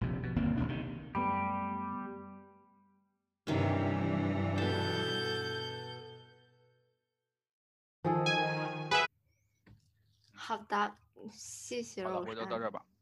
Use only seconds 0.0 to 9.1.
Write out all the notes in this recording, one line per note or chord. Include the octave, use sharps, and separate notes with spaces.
A#1 F2 C3
B2
G1 D#2 A#3 C4
G#1 C#2 B2 D4
C3 D#3
F#2 G3 A3 B3 G4 B5
G2 C3 D#3 E3 C#4
B2 A4 A5 G6
D#3 F3 G#4 A4
G#5
G#4 B4 E5 F#5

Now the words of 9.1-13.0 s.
好的，谢谢老师。好的，我就到这吧。